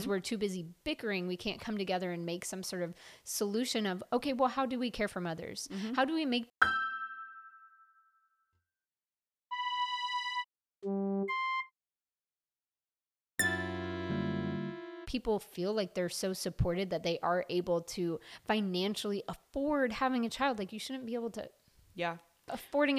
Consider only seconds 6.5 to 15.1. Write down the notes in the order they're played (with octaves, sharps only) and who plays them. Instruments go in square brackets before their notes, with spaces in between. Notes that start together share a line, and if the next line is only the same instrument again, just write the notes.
[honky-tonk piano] E6 G6
[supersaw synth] B5
[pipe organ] G3
C6
[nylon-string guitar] F#2 [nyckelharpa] E4 F4 [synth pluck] A6
[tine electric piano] D3 G3 A#3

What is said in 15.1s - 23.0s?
people feel like they're so supported that they are able to financially afford having a child? Like, you shouldn't be able to, yeah. affording